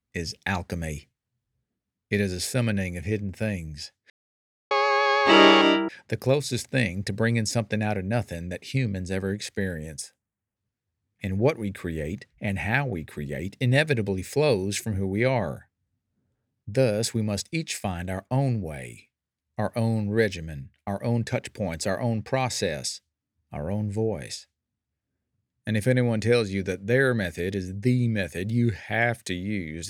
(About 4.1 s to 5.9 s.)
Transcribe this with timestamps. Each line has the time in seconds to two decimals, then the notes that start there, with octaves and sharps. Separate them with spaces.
4.71 G#4 C#5
5.27 G3 D4 E4 G4 A#4 D#5